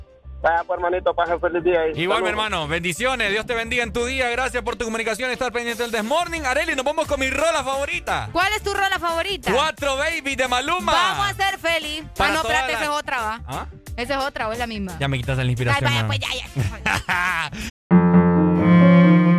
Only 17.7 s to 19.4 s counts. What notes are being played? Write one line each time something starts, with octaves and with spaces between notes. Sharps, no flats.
F2
F2
D#3
G#2 F3
C#4
D#3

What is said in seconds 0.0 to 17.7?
Vaya, pues, hermanito, pase feliz día. Igual, mi hermano. Bendiciones. Dios te bendiga en tu día. Gracias por tu comunicación. Estar pendiente del Desmorning. Areli, nos vamos con mi rola favorita. ¿Cuál es tu rola favorita? Cuatro Baby de Maluma. Vamos a ser feliz. ah, no, espérate, esa es otra, ¿va? ¿Ah? ¿Esa es otra o es la misma? Ya me quitas la inspiración. Ay, vaya, pues ya, ya.